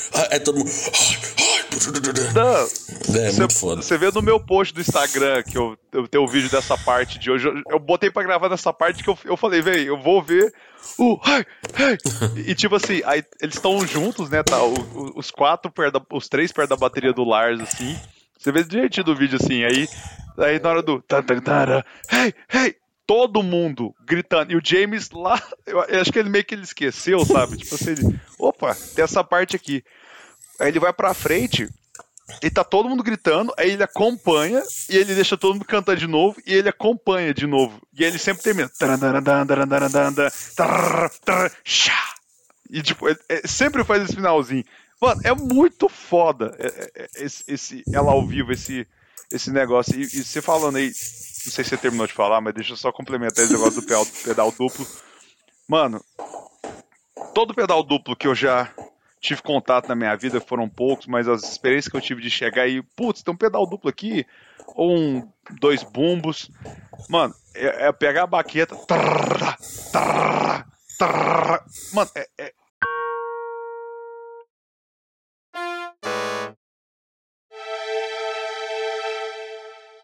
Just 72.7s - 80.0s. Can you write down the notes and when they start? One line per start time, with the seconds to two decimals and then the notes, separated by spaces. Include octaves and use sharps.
72.82 A#4 C#6 G6
75.54 F4
76.04 A2 G#3 B4 C#5 D5
77.49 A4 E5 G5